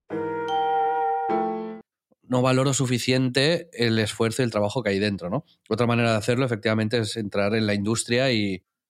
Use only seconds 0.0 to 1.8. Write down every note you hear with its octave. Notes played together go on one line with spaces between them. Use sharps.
G#2 E3 A#4
G5
F3 A3 E4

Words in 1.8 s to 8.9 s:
no valoro suficiente el esfuerzo y el trabajo que hay dentro, ¿no? Otra manera de hacerlo, efectivamente, es entrar en la industria y,